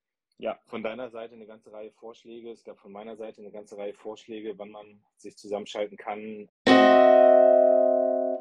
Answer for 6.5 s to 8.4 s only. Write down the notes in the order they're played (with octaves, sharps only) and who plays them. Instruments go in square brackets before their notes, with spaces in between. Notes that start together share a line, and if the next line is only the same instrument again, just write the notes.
[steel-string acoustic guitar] C4 F#4 D#5 E5